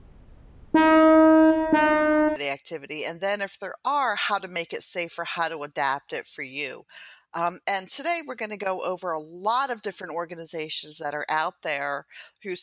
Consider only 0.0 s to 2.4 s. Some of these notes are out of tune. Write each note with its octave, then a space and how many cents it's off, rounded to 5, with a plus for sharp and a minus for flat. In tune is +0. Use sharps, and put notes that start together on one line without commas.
D#4 +30
D#4 -35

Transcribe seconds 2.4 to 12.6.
the activity, and then if there are, how to make it safer, how to adapt it for you. Um, and today we're going to go over a lot of different organizations that are out there whose